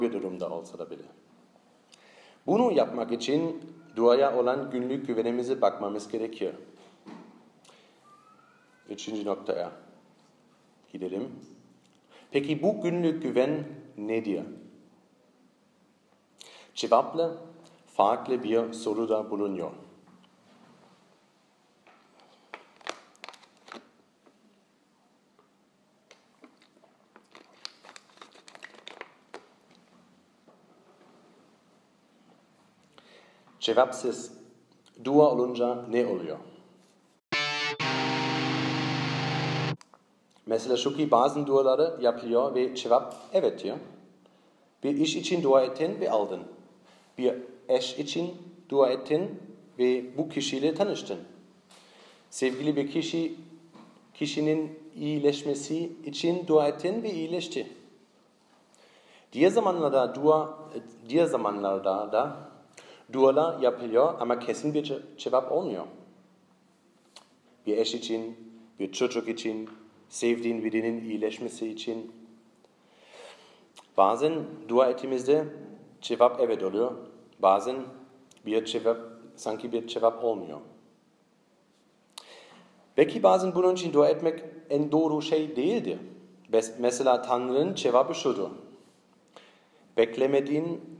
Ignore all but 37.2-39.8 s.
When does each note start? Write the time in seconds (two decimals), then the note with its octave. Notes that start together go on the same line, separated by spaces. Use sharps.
37.33 A4 D5
37.80 C3 D#3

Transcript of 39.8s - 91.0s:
Mesela şu ki bazı duaları yapılıyor ve cevap evet diyor. Bir iş için dua ettin ve aldın. Bir eş için dua ettin ve bu kişiyle tanıştın. Sevgili bir kişi kişinin iyileşmesi için dua ettin ve iyileşti. Diğer zamanlarda dua, diğer zamanlarda da dualar yapılıyor ama kesin bir cevap olmuyor bir eş için, bir çocuk için, sevdiğin birinin iyileşmesi için. Bazen dua ettiğimizde cevap evet oluyor. Bazen bir cevap, sanki bir cevap olmuyor. Belki bazen bunun için dua etmek en doğru şey değildir. Mesela Tanrı'nın cevabı şudur. Beklemediğin